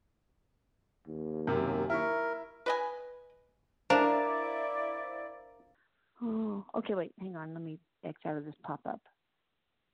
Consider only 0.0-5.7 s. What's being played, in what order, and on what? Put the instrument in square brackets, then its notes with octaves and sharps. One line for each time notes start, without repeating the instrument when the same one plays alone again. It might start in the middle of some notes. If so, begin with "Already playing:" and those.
[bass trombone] D#2
[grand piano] F#2 C3 A#3
[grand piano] E4 C#6 [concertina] A#4
[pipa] B4 D#5 G#5
[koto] D4 [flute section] E4 D5 [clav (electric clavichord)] A#4 [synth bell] C5 F5